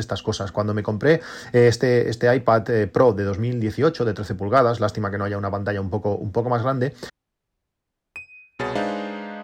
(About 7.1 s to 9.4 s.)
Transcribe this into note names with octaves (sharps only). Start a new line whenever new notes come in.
D#7
C2 B2 G#4 C#5 A6
G#3 D4 D#4 B4 C5 F5